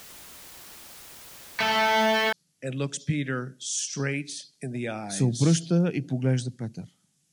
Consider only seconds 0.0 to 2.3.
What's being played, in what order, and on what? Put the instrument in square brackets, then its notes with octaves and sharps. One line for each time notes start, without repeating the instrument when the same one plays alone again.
[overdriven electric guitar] A3 A4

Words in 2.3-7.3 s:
and looks Peter straight in the се eyes. обръща и поглежда Петър.